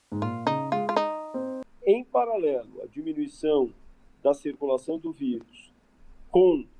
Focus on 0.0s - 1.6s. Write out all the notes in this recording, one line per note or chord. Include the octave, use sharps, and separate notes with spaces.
G#2
A#2 F4
C#3 D#4
G#3 F4
F4
D#4
C4